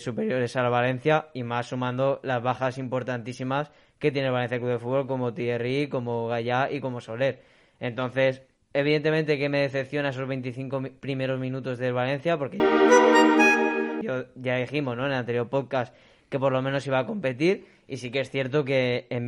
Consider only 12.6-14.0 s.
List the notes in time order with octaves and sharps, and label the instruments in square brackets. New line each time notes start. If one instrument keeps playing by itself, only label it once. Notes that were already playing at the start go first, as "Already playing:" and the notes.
Already playing: [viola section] A#3 D#4 G4 A#4
[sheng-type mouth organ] B4
A#5
G#5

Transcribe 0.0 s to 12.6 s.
superiores a la Valencia y más sumando las bajas importantísimas que tiene el Valencia Club de Fútbol como Thierry, como Gallá y como Soler. Entonces, evidentemente que me decepciona esos 25 primeros minutos del Valencia porque